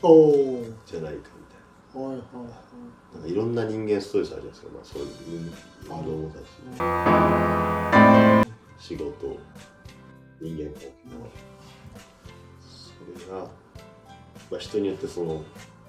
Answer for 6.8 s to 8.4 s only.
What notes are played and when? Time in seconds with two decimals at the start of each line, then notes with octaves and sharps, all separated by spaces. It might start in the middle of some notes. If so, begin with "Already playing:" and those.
Already playing: F2 B3
7.06 F2 E3 G#3 B3
7.92 A2 G#3 C4 D5
8.14 C5